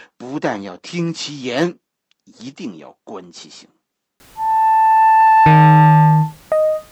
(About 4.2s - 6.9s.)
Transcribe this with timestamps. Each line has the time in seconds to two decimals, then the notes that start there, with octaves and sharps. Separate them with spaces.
4.38 A5
5.46 D#3
6.52 D#5